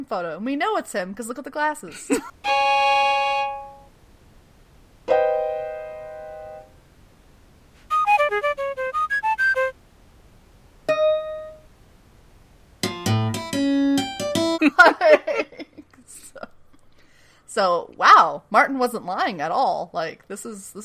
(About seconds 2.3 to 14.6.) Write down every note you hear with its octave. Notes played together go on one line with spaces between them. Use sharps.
C#5 G#5
B4 C5 D#5 G5
D#6
G#5
D5
G#4
D5
C#5
C5
D#6
G#6
A5
G6
C5
D#5
F3
A2
E4
C#4
G5
D5
E4